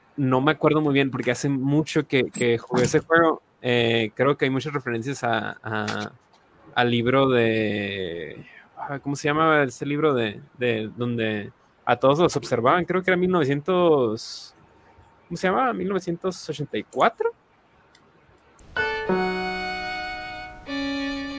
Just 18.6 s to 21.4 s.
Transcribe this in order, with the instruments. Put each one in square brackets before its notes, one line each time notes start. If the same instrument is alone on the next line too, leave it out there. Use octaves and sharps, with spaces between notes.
[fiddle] A4 D5 [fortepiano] F#6
[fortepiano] F#3 [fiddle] D#4 F#5
[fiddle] C#4 D5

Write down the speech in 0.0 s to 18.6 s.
no me acuerdo muy bien porque hace mucho que, que jugué ese juego. Eh, creo que hay muchas referencias a, a- al libro de. ah, ¿Cómo se llama ese libro de, de donde a todos los observaban? Creo que era 1900. ¿Cómo se llama? 1984.